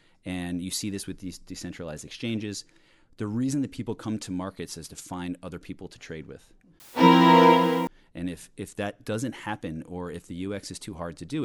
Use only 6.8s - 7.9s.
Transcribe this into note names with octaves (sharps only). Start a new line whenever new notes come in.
F3 C4 E4 A#4 B4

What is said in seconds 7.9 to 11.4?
And if, if that doesn't happen, or if the UX is too hard to do